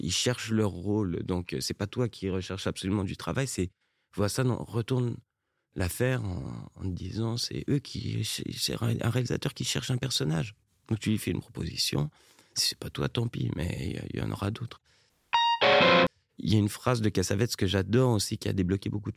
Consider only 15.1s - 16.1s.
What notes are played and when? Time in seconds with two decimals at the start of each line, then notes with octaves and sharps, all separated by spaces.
15.34 A#5
15.63 G#4 C#5 D5 F#5
15.80 F3 F#3 C4 F4 B4 C5